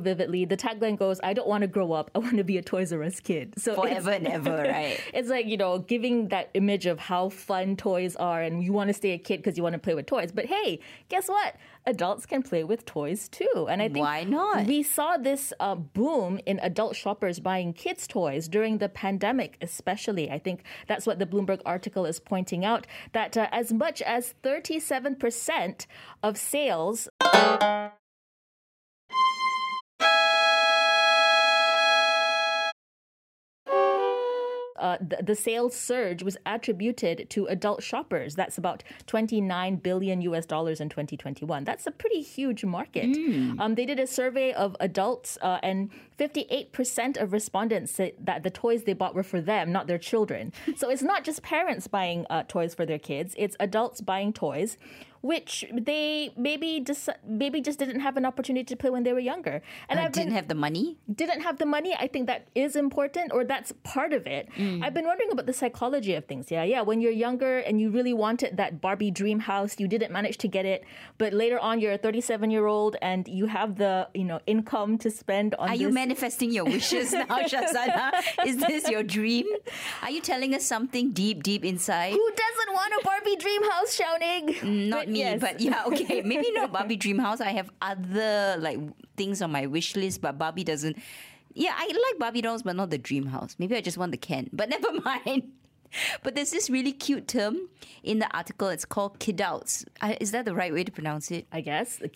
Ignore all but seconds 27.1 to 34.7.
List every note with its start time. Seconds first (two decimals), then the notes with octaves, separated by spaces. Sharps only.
27.21 C5 F5
27.33 G3 A3 G#4 B4 C#5
27.61 G#3
29.14 C6
30.00 E5 G#5
33.69 G4 C#5
34.01 B4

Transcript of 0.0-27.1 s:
vividly. The tagline goes, "I don't want to grow up. I want to be a Toys R Us kid." So forever and ever, right? it's like you know, giving that image of how fun toys are, and you want to stay a kid because you want to play with toys. But hey, guess what? Adults can play with toys too. And I think why not? We saw this uh, boom in adult shoppers buying kids' toys during the pandemic, especially. I think that's what the Bloomberg article is pointing out. That uh, as much as 37% of sales,